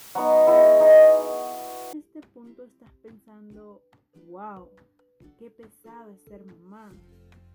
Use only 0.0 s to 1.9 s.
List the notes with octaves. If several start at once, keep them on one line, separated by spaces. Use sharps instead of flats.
F#3 B3 D#4 F#4
G#3 B3 E4
G#3 D#4 G#4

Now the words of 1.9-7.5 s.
este punto estás pensando, wow, qué pesado es ser mamá,